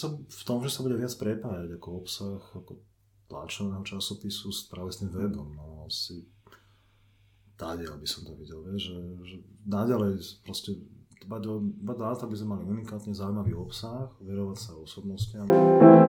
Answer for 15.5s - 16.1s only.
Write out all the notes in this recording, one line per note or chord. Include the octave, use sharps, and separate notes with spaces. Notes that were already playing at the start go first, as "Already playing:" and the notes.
Already playing: E3 G3 C4 F4
E3 A3 C4 E4